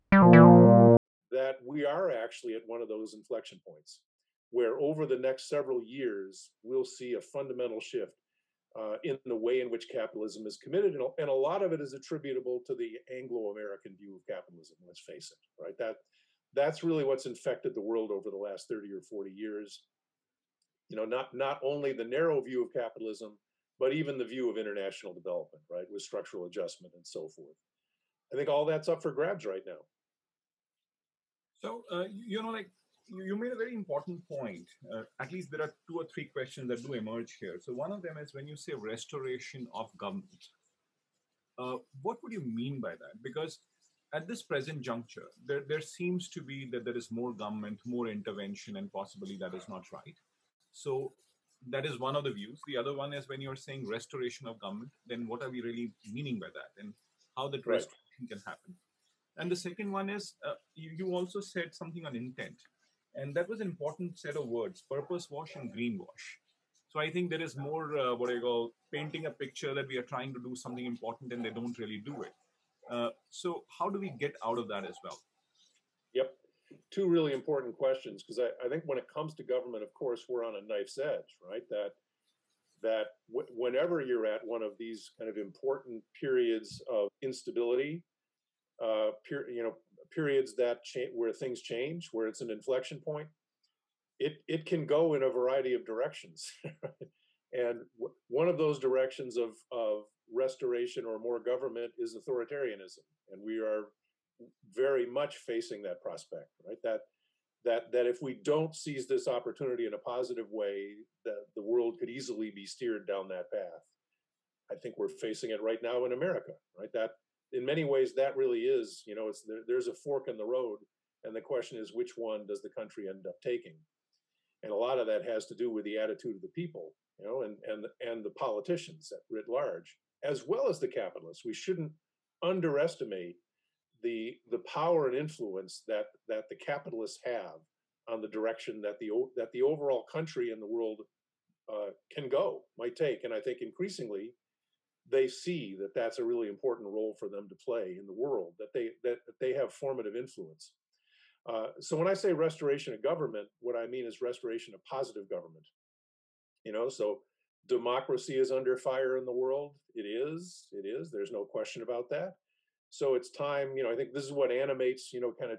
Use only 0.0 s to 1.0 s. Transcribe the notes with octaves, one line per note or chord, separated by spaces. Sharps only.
G3
A#2 F3
E3
F3
G3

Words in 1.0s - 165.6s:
that we are actually at one of those inflection points where over the next several years we'll see a fundamental shift uh, in the way in which capitalism is committed, and, and a lot of it is attributable to the Anglo-American view of capitalism. Let's face it, right? That that's really what's infected the world over the last 30 or 40 years. You know, not not only the narrow view of capitalism, but even the view of international development, right, with structural adjustment and so forth. I think all that's up for grabs right now. So, uh, you know, like you made a very important point. Uh, at least there are two or three questions that do emerge here. So, one of them is when you say restoration of government, uh, what would you mean by that? Because at this present juncture, there, there seems to be that there is more government, more intervention, and possibly that is not right. So that is one of the views. The other one is when you're saying restoration of government, then what are we really meaning by that, and how that right. restoration can happen? And the second one is uh, you, you also said something on intent, and that was an important set of words: purpose wash and green wash. So I think there is more uh, what I call painting a picture that we are trying to do something important, and they don't really do it. Uh, so, how do we get out of that as well? Yep. Two really important questions because I, I, think when it comes to government, of course, we're on a knife's edge, right? That that w- whenever you're at one of these kind of important periods of instability, uh, per, you know, periods that cha- where things change, where it's an inflection point, it it can go in a variety of directions. and w- one of those directions of of restoration or more government is authoritarianism, and we are very much facing that prospect. Right, that that that if we don't seize this opportunity in a positive way, that the world could easily be steered down that path. I think we're facing it right now in America. Right, that in many ways that really is, you know, it's there, there's a fork in the road, and the question is which one does the country end up taking? And a lot of that has to do with the attitude of the people you know, and and and the politicians at writ large, as well as the capitalists. We shouldn't underestimate the the power and influence that that the capitalists have on the direction that the that the overall country and the world uh, can go might take. And I think increasingly they see that that's a really important role for them to play in the world. That they that, that they have formative influence. Uh, so when I say restoration of government, what I mean is restoration of positive government. You know, so democracy is under fire in the world. It is. It is. There's no question about that. So it's time, you know, I think this is what animates, you know, kind of